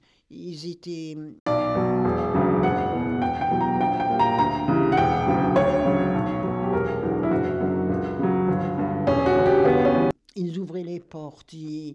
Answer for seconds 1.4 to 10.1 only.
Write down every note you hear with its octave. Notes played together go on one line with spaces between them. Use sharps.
B1 D5
B2 F#3
E1
D2 C#3 F#3
F#1 F#5
E2 B2
E1 G5
G5
E2 B2 F#3
A#5
A#1 G5
G5
A#2 G3
A#5
D2 A#5
C#3 E3 G3
F#5
E1 G5
D2 C#3 F#3
D2 C#5
C#3 F#3
B1
B2 F#3
G4
E1 A#4
E2 D3 F#3
E4
F#1 F#4
F#2 D3 F#3
C#2
C#3 F#3
G1
G2 D3
E1 C#4
F#4
D2 D3
G4
G1 B3
C#4
E3 G3